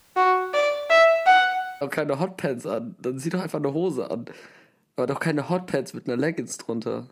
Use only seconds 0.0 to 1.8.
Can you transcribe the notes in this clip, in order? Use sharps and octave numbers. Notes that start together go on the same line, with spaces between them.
F#4
D5
E5
F#5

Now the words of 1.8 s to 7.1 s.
doch keine Hotpants an. Dann zieh doch einfach eine Hose an. Aber doch keine Hotpants mit einer Leggings drunter.